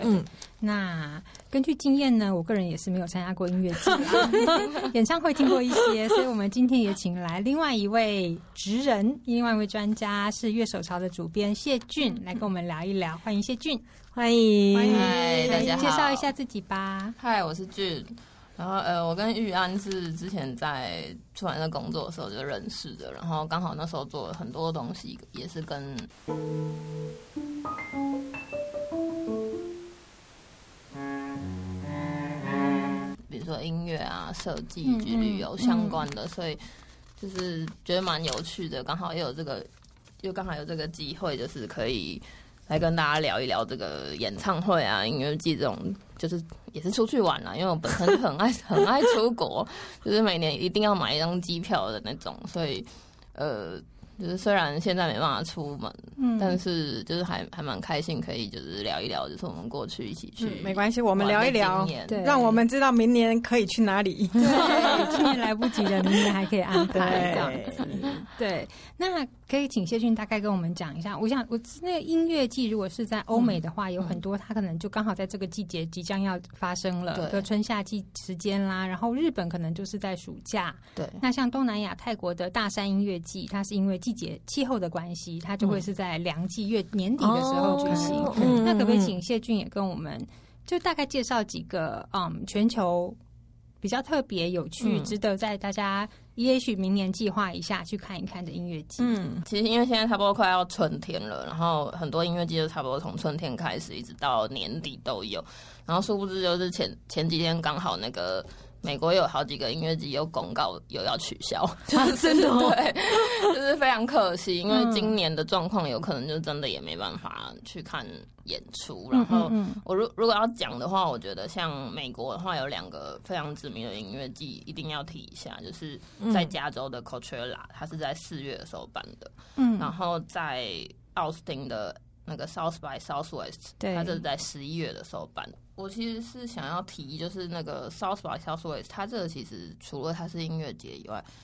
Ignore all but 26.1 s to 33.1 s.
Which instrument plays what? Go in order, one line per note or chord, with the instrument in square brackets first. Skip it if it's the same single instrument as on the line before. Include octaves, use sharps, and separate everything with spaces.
[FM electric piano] D#3 A#3 A4 B4
[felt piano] D4
D#6
C7
C#4
C5
E7
D5
D5
E4
E4
A3
F4
[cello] C#3
F#2
D3 E3
C#3 G3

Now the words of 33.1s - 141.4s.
比如说音乐啊、设计及旅游相关的，嗯嗯、所以。就是觉得蛮有趣的，刚好也有这个，又刚好有这个机会，就是可以来跟大家聊一聊这个演唱会啊、音乐季这种，就是也是出去玩啦。因为我本身很爱 很爱出国，就是每年一定要买一张机票的那种，所以呃。就是虽然现在没办法出门，嗯，但是就是还还蛮开心，可以就是聊一聊，就是我们过去一起去，没关系，我们聊一聊，对，让我们知道明年可以去哪里。对，今年来不及了，明年还可以安排这样子。对，那可以请谢俊大概跟我们讲一下。我想，我那个音乐季如果是在欧美的话，有很多，它可能就刚好在这个季节即将要发生了，对，春夏季时间啦。然后日本可能就是在暑假，对。那像东南亚泰国的大山音乐季，它是因为季节气候的关系，它就会是在凉季月年底的时候举行。那可不可以请谢俊也跟我们就大概介绍几个嗯全球比较特别有趣、嗯、值得在大家也许明年计划一下去看一看的音乐季？嗯，其实因为现在差不多快要春天了，然后很多音乐季就差不多从春天开始一直到年底都有。然后殊不知就是前前几天刚好那个。美国有好几个音乐季有公告有要取消，就是 真的对，就是非常可惜，因为今年的状况有可能就真的也没办法去看演出。然后我如如果要讲的话，我觉得像美国的话有两个非常知名的音乐季一定要提一下，就是 在加州的 Coachella，它是在四月的时候办的，嗯，然后在 奥斯汀的那个 South by Southwest，它是在十一月的时候办的。我其实是想要提，就是那个 South by Southwest，它这个其实除了它是音乐节以外，